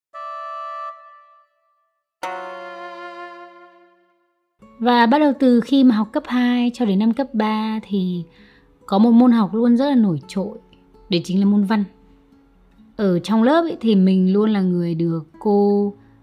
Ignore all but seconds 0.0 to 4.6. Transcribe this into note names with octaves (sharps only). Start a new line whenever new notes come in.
D5 E5
F#3 F4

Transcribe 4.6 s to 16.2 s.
Và bắt đầu từ khi mà học cấp 2 cho đến năm cấp 3 thì có một môn học luôn rất là nổi trội đấy chính là môn văn. Ở trong lớp ấy thì mình luôn là người được cô